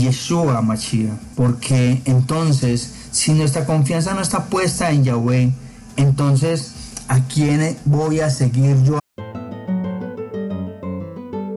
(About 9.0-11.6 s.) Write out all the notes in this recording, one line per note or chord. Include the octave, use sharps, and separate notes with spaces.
A2 C5
B3 E5
A2 D#5
F#3 D#5
A2 C5
B3 B4
A2 A4
G3 D#5
F#2 D#5
A3
F#2 C5
E3
B3 B4
G3 A4